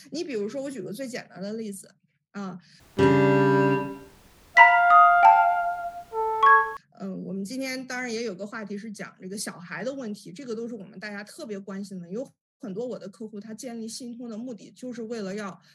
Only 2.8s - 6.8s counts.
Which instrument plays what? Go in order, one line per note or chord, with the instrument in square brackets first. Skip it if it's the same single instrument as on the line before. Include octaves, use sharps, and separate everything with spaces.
[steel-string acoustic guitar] C#3 D4 [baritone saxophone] G3
[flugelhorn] F5 [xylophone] A#5 B5 B6
[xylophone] D#6
G5 A5
[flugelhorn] A4
[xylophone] C#6 G#6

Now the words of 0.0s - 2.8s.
你比如说，我举个最简单的例子啊，